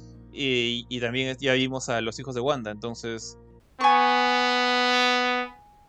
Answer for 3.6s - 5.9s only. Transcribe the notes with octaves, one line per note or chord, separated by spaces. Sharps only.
B3 G#5 C#6